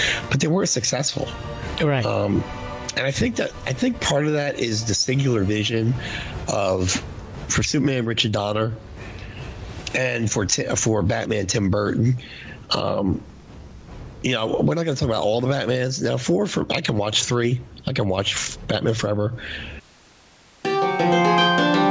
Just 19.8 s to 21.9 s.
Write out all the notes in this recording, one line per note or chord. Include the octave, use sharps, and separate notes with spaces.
G4
F#3
F3
C5
G#4
G5
D4
G3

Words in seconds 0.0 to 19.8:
but they weren't successful. right. Um, and I think that I think part of that is the singular vision of for Superman Richard Donner and for for Batman Tim Burton. Um, you know, we're not going to talk about all the Batmans now. Four for I can watch three. I can watch Batman Forever.